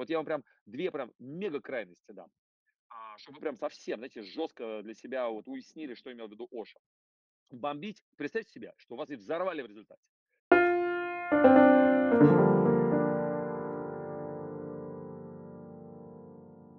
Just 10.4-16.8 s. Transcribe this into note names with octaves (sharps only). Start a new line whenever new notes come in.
F4
D4
C4
D4
A#3
D3
F3
G3
A#3
D4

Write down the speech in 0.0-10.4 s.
Вот я вам прям две прям мега крайности дам, а, чтобы прям совсем, знаете, жестко для себя вот уяснили, что имел в виду Оша. Бомбить, представьте себе, что вас и взорвали в результате.